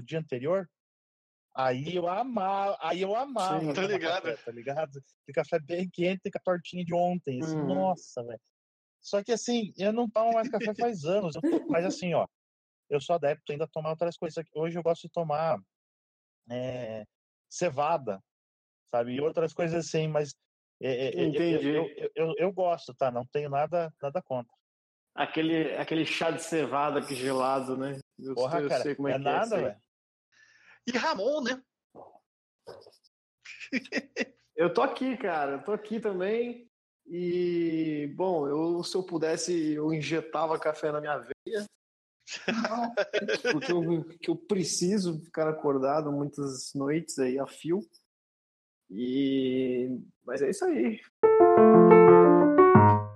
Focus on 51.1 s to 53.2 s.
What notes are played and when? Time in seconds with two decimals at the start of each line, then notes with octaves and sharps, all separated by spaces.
51.23 A4
51.40 F4
51.57 A3
51.74 F3
51.91 A4
52.08 F3
52.25 D4
52.41 D4
52.58 F#4
52.75 G#2